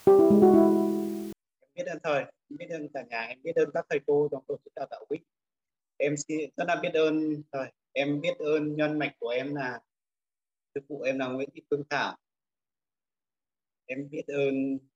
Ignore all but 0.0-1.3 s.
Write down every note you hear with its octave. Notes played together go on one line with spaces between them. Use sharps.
G4
E4
G#3
F#4
E4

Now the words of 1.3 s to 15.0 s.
Em biết ơn thầy, em biết ơn cả nhà, em biết ơn các thầy cô trong tổ chức đào tạo quýt em xin rất là biết ơn thầy em biết ơn nhân mạch của em là sư phụ em là Nguyễn Thị Phương Thảo. Em biết ơn